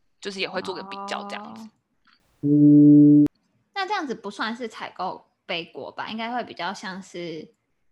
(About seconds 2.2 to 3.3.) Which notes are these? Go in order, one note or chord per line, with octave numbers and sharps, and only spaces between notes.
D3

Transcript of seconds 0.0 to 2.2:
就是也会做个比较这样子。